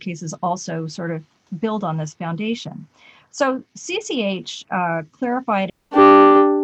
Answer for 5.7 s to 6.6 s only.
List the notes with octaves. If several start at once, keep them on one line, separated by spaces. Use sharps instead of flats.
D4 G4